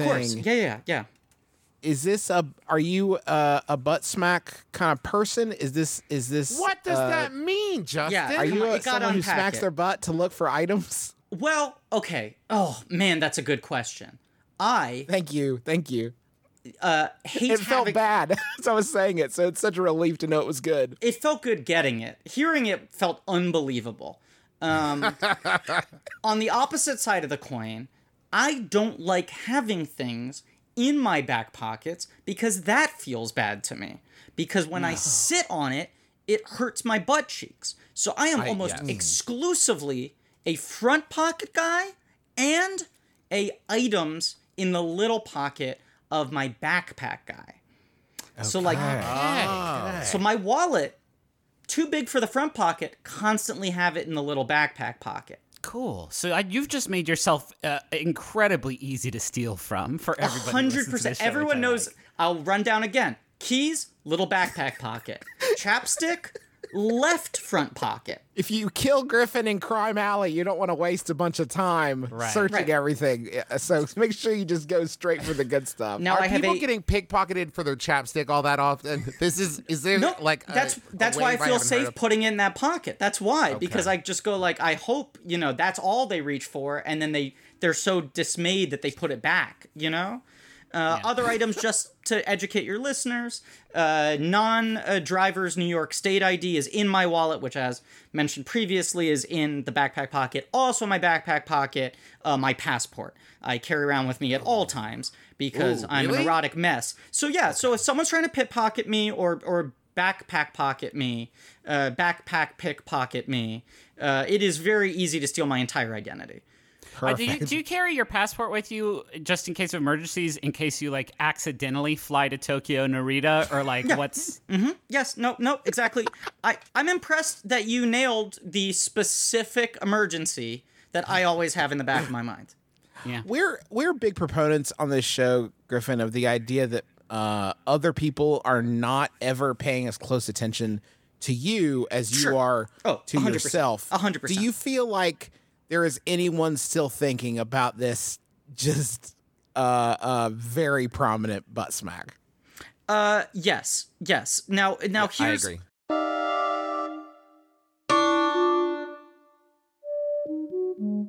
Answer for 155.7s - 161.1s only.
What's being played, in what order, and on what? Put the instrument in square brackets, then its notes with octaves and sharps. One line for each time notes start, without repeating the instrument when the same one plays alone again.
[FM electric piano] D#4 [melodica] G4 D5 E5 [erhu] F5
[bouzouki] D4 [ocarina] E4 [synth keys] C#6 D6
[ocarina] F4
[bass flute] D5
D#4
F#4
G#3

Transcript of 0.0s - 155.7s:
Of course. Yeah, yeah, yeah. Is this a? Are you a, a butt smack kind of person? Is this? Is this? What does uh, that mean, Justin? yeah, Are Come you a, gotta someone who unpack smacks it. their butt to look for items? Well, okay. Oh man, that's a good question. I Thank you, thank you. hate It felt bad as I was saying it, so it's such a relief to know it was good. It felt good getting it. Hearing it felt unbelievable. Um, on the opposite side of the coin, I don't like having things in my back pockets because that feels bad to me. Because when I sit on it, it hurts my butt cheeks. So I am almost yes. exclusively a front pocket guy and a items in the little pocket of my backpack guy. So like so my wallet too big for the front pocket, constantly have it in the little backpack pocket. Cool. So I, you've just made yourself uh, incredibly easy to steal from for everybody. Hundred listens to this percent. Everyone knows. like. I'll run down again. Keys, little backpack pocket. Chapstick, left front pocket. If you kill Griffin in Crime Alley, you don't want to waste a bunch of time Right. searching Right. everything. So make sure you just go straight for the good stuff. Now Are I have people a. getting pickpocketed for their chapstick all that often? This is is there no, like a- that's a that's why I feel haven't safe of? putting in that pocket. That's why because I just go like I hope you know that's all they reach for, and then they they're so dismayed that they put it back. You know, uh, other items just to educate your listeners. Uh, non uh, driver's New York State ID is in my wallet, which, as mentioned previously, is in the backpack pocket. Also, my backpack pocket, uh, my passport. I carry around with me at all times because Ooh, I'm an erotic mess. So yeah, so if someone's trying to pickpocket me or or backpack pocket me, uh, backpack pickpocket me, uh, it is very easy to steal my entire identity. Uh, do, you, do you carry your passport with you just in case of emergencies? In case you like accidentally fly to Tokyo Narita, or like what's? Yes, no, no, exactly. I I'm impressed that you nailed the specific emergency that I always have in the back of my mind. Yeah. we're we're big proponents on this show, Griffin, of the idea that uh, other people are not ever paying as close attention to you as you Sure. are Oh, to 100%. yourself. 100%. Do you feel like there is anyone still thinking about this just uh, uh, very prominent butt smack? Uh, Yes, yes. Now, now here's agree.